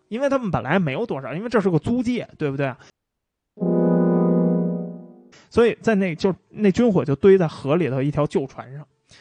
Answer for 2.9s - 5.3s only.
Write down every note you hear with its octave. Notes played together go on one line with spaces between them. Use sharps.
F3 G3 G#3 A#3 B3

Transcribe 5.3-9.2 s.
所以在那就那军火就堆在河里头一条旧船上。